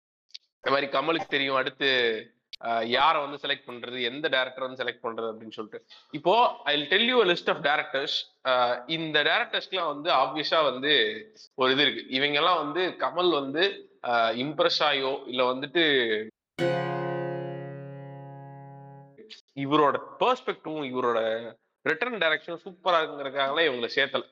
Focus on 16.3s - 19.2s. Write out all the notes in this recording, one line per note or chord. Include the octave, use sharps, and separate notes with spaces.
C#3 F3 F#5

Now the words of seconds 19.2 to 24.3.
இவரோட பெர்ஸ்பெக்டிவும் இவரோட ரிட்டர்ன் டைரக்ஷன் சூப்பரா இருக்குங்கிறதுக்காகலாம் இவங்களை சேர்த்தல.